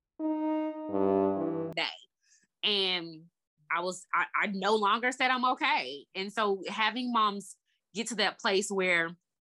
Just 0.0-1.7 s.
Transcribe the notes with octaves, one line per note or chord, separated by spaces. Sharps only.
D#4
G2
E3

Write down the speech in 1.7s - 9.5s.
day, and I was I, I no longer said I'm okay. And so having moms get to that place where